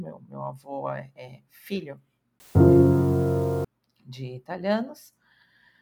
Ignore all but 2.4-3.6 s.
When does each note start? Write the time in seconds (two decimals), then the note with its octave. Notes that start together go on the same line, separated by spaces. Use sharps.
2.55 F#2 C#3 F3